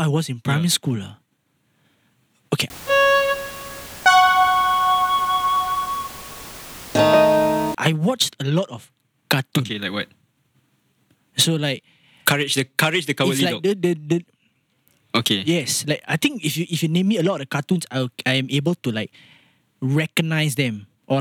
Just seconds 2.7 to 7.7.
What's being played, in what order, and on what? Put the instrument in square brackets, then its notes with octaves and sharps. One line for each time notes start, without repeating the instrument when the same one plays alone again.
[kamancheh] C#5
[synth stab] F#5 [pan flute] C#6
[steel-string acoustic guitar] D#3 A3 D#4
[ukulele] D#5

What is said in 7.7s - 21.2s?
I watched a lot of cartoon. Okay, like what? So like, Courage the Courage the Cowardly like Dog. the, the, the Okay. Yes, like I think if you if you name me a lot of the cartoons, I I am able to like recognize them or